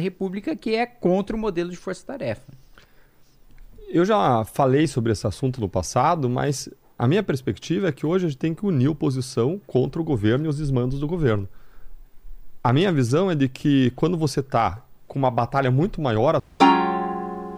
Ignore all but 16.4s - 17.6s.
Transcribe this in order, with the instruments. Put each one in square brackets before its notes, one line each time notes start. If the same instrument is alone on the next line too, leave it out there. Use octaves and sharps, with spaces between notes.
[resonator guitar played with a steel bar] F#3 G#3 C#4 F4 G5 A#5